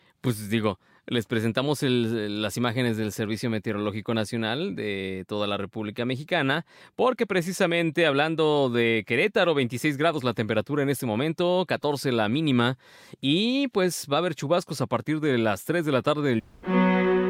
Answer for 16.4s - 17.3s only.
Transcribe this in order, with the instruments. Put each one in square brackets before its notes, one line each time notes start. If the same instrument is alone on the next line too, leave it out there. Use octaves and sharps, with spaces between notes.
[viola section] F#3 B3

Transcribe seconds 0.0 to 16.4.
pues digo, les presentamos las imágenes del Servicio Meteorológico Nacional de toda la República Mexicana, porque precisamente hablando de Querétaro, 26 grados la temperatura en este momento, 14 la mínima, y pues va a haber chubascos a partir de las 3 de la tarde del